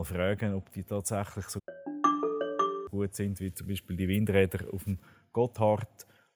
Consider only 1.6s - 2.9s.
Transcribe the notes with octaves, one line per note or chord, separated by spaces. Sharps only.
C#5
D4
D4 D6
A4
C#5
G4 D6